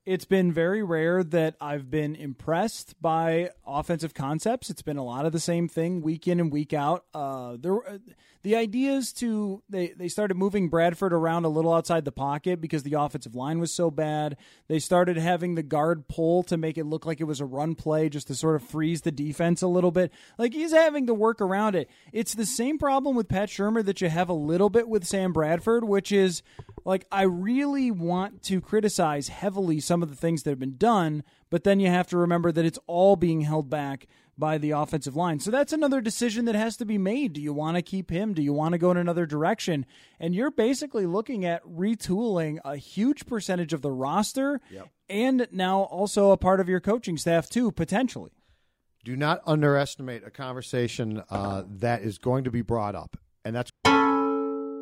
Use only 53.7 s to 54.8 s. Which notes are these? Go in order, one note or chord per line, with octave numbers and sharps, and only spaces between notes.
C#4 A4 G#5 B5 C6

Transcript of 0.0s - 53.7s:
It's been very rare that I've been impressed by offensive concepts. It's been a lot of the same thing week in and week out. Uh, there, were- the ideas to they they started moving Bradford around a little outside the pocket because the offensive line was so bad. They started having the guard pull to make it look like it was a run play, just to sort of freeze the defense a little bit. Like he's having to work around it. It's the same problem with Pat Shurmur that you have a little bit with Sam Bradford, which is like I really want to criticize heavily some of the things that have been done, but then you have to remember that it's all being held back by the offensive line. So that's another decision that has to be made. Do you want to keep him? Do you want to go in another direction? And you're basically looking at retooling a huge percentage of the roster and now also a part of your coaching staff too, potentially. Do not underestimate a conversation uh, that is going to be brought up, and that's